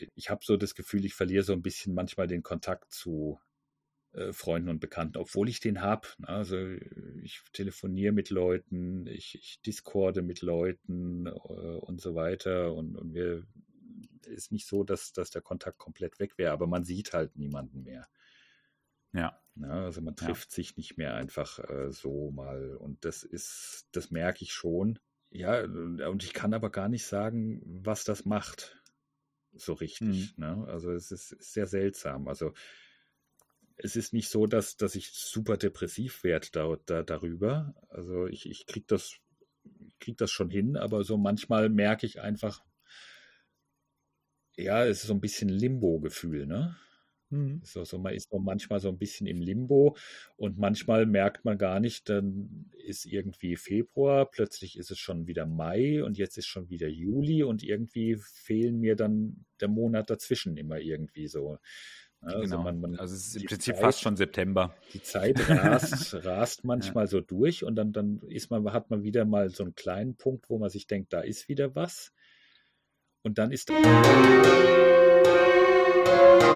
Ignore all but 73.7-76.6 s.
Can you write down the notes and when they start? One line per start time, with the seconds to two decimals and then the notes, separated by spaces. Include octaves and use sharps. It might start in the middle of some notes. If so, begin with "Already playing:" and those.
Already playing: D#4
73.84 A#2
74.04 C3 F#4
74.24 D#3
74.43 F3 F#4
74.85 F#4
75.25 F3 F#4
76.06 F#3 F4
76.40 D#3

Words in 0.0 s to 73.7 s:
ich habe so das Gefühl, ich verliere so ein bisschen manchmal den Kontakt zu, äh, Freunden und Bekannten, obwohl ich den habe. Ne? Also ich telefoniere mit Leuten, ich, ich discorde mit Leuten äh, und so weiter und, und wir ist nicht so, dass, dass der Kontakt komplett weg wäre, aber man sieht halt niemanden mehr. Ja. ja ne? also man trifft ja. sich nicht mehr einfach äh, so mal und das ist, das merke ich schon. Ja, und ich kann aber gar nicht sagen, was das macht. So richtig. Mhm. Ne? Also es ist sehr seltsam. Also es ist nicht so, dass, dass ich super depressiv werde da, da, darüber. Also ich, ich kriege das, krieg das schon hin, aber so manchmal merke ich einfach, ja, es ist so ein bisschen Limbo-Gefühl, ne? Mhm. So, so, man ist so manchmal so ein bisschen im Limbo und manchmal merkt man gar nicht, dann ist irgendwie Februar, plötzlich ist es schon wieder Mai und jetzt ist schon wieder Juli und irgendwie fehlen mir dann der Monat dazwischen immer irgendwie so. Also, genau. man, man, also es ist im Prinzip Zeit, fast schon September. Die Zeit rast, rast manchmal ja. so durch und dann, dann ist man, hat man wieder mal so einen kleinen Punkt, wo man sich denkt, da ist wieder was. Und dann ist